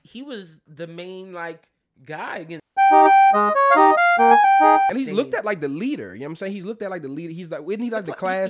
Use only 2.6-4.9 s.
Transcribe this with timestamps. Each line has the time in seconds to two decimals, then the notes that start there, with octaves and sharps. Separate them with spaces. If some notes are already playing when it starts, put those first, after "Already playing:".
2.77 G5
2.91 D#4 G4
3.05 G5
3.34 G#3 D#5
3.55 C#5
3.71 F5
3.76 D#4 G4 D#5
3.97 F5
4.18 A#3 G5
4.31 G#5
4.43 G5
4.61 D#4 G#4